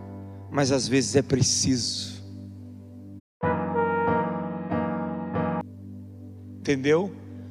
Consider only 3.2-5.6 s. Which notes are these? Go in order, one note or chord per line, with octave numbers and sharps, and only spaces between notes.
F#2 E3 A#3 D#4 B4
A#4
F#2 E3 A#3 D#4
F#2 E3 A#3 D#4
F#2 E3 A#3 D#4